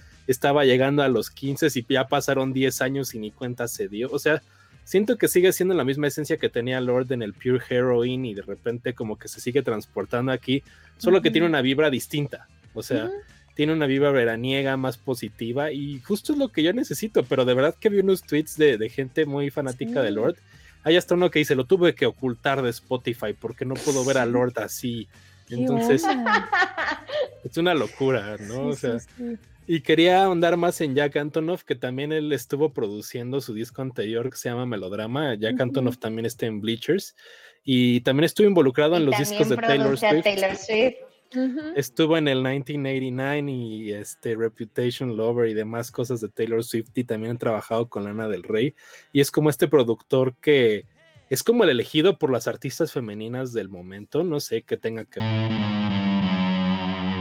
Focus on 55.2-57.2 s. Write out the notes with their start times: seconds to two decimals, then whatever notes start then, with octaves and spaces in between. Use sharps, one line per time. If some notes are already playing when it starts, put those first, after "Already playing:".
Already playing: A2
55.50 A2
55.58 G#2
55.90 G2
56.22 F#2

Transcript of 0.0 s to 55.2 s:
estaba llegando a los 15 y ya pasaron 10 años y ni cuenta se dio. O sea, siento que sigue siendo la misma esencia que tenía Lord en el Pure Heroine y de repente como que se sigue transportando aquí, solo que tiene una vibra distinta. O sea, tiene una vibra veraniega más positiva y justo es lo que yo necesito, pero de verdad que vi unos tweets de, gente muy fanática de Lord. Hay hasta uno que dice, lo tuve que ocultar de Spotify porque no puedo ver a Lord así. Entonces, es una locura, ¿no? o sea, y quería ahondar más en Jack Antonoff, que también él estuvo produciendo su disco anterior que se llama Melodrama. Jack Antonoff también está en Bleachers y también estuvo involucrado en los discos de Taylor Swift. Estuvo en el 1989 y este Reputation Lover y demás cosas de Taylor Swift y también ha trabajado con Lana del Rey y es como este productor que es como el elegido por las artistas femeninas del momento, no sé qué tenga que